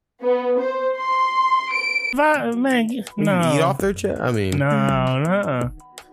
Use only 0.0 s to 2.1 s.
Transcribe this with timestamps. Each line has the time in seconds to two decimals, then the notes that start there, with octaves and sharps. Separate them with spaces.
0.22 B3
0.60 C5
0.97 C6
1.72 D7